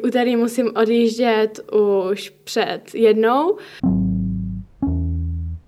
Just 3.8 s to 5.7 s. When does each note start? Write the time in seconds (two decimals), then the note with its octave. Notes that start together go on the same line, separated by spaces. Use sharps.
3.83 G#1 F#3 C4
4.82 E2 C#4